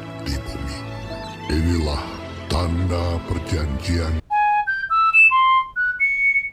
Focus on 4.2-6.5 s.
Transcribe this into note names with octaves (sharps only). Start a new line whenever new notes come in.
G#5
G6
E6
E7
C6
F#6
C#7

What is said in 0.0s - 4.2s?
di bumi. Inilah tanda perjanjian